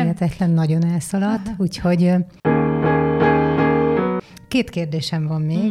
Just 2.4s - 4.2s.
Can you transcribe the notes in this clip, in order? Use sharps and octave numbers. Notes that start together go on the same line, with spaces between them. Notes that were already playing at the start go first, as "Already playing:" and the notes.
D#2 D#3 A#3 C#4 G#4
D#2 D#3 A#3 C#4 G#4
D#2 D#3 A#3 C#4 G#4
D#2 D#3 A#3 C#4 G#4
F#3 B3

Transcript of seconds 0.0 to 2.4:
hihetetlen nagyon elszaladt, úgyhogy